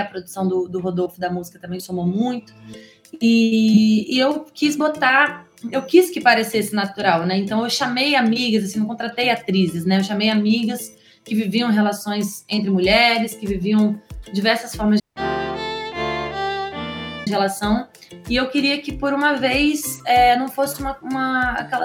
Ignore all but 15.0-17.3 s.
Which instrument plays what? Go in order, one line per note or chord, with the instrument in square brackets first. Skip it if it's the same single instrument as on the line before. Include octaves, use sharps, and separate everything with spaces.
[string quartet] D2 C3 F3 G4
A4
D2 D3 A3 F4
G4
E2 E3 A#3 D4 D5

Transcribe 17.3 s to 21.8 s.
de relação. E eu queria que, por uma vez, é, não fosse uma, uma, aquela,